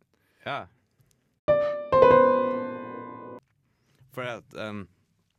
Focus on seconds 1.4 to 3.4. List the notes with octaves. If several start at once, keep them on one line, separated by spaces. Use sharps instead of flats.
D5
C5
B4
C5